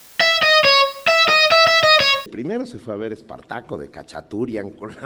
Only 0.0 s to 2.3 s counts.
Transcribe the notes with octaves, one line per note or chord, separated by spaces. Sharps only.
E5
D#5
C#5
E5
D#5
E5
E5
D#5
C#5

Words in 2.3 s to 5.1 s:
Primero se fue a ver Espartaco de Cachaturian con,